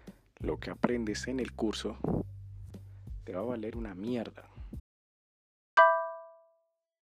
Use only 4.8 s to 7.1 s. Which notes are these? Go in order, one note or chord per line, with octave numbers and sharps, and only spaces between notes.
E5 B5 D6 G6